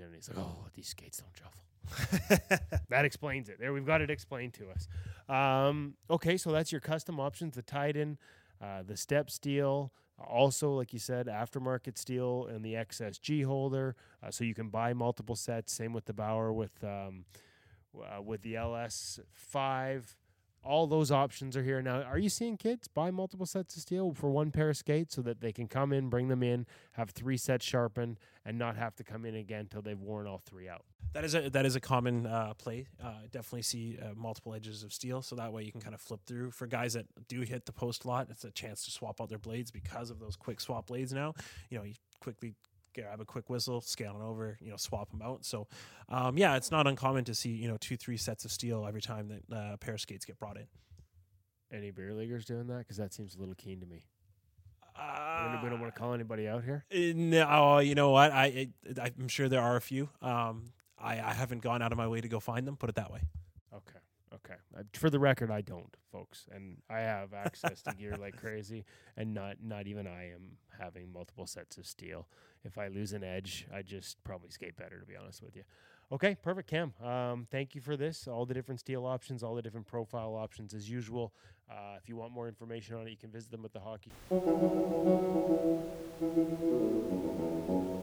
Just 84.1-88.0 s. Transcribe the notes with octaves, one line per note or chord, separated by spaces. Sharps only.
F#3
E3
F#3
E3
E3
F#3
E3
E3
E3
E3
E3
E3
B2
A2
F#2
E2
E2
F#2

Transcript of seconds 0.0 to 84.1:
and he's like, "Oh, these skates don't shuffle." that explains it. There, we've got it explained to us. Um, okay, so that's your custom options: the Titan, uh, the step steel. Also, like you said, aftermarket steel and the XSG holder, uh, so you can buy multiple sets. Same with the Bauer with um, uh, with the LS five all those options are here now. Are you seeing kids buy multiple sets of steel for one pair of skates so that they can come in, bring them in, have three sets sharpened, and not have to come in again until they've worn all three out? That is a that is a common uh, play. Uh, definitely see uh, multiple edges of steel, so that way you can kind of flip through. For guys that do hit the post a lot, it's a chance to swap out their blades because of those quick swap blades. Now, you know, you quickly grab a quick whistle, scale it over, you know, swap them out. So, um, yeah, it's not uncommon to see you know two, three sets of steel every time that uh, a pair of skates get brought in. Any beer leaguers doing that? Because that seems a little keen to me. Uh, we don't want to call anybody out here. Uh, No, you know what? I, I I'm sure there are a few. Um, I, I haven't gone out of my way to go find them. Put it that way. Okay. Okay. Uh, for the record, I don't, folks, and I have access to gear like crazy, and not not even I am having multiple sets of steel. If I lose an edge, I just probably skate better, to be honest with you. Okay, perfect, Cam. Um, thank you for this. All the different steel options, all the different profile options, as usual. Uh, if you want more information on it, you can visit them at the Hockey